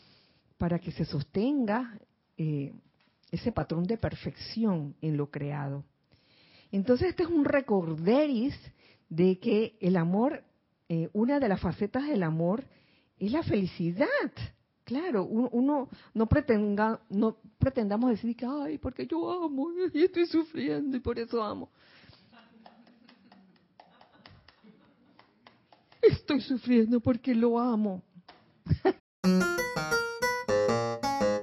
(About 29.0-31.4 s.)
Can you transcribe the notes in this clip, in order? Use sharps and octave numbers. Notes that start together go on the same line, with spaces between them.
F#3
F4
B4
D#3
A#4
B4
G#2
A#2
C#4
G#2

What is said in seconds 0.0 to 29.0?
para que se sostenga eh, ese patrón de perfección en lo creado. Entonces este es un recorderis de que el amor, eh, una de las facetas del amor es la felicidad. Claro, uno, no, pretenga, no pretendamos decir que, ay, porque yo amo y estoy sufriendo y por eso amo. Estoy sufriendo porque lo amo.